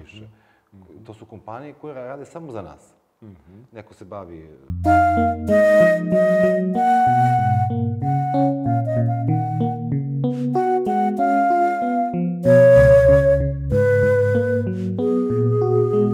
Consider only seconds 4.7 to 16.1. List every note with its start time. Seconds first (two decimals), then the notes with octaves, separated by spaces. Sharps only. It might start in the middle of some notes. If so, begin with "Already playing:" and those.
Already playing: F2
4.86 D#4 F5
5.17 A#3
5.49 G#3 D#5
5.81 F3
6.12 F#3 D#5
6.43 F#3
6.75 A#3 F#5
7.07 B2
7.39 G#2
7.70 A#3
8.02 C#3 F#5
8.34 C#4
8.65 A#2 F5
8.86 D#5
8.97 A#2
9.07 F5
9.28 D#3 F#5
9.61 A#3
9.92 C#3
10.24 B3
10.55 F#4 F#5
10.86 G#3 F#5
11.18 C#4 F5
11.50 F4
11.82 B3
12.14 F3
12.45 B2 C#5
12.76 C#2
13.08 C#3
13.40 C#3
13.72 G#2 B4
14.03 G#2
14.35 A#3
14.67 F#3
14.98 B3 G#4
15.30 A#2
15.61 F#4
15.93 G#3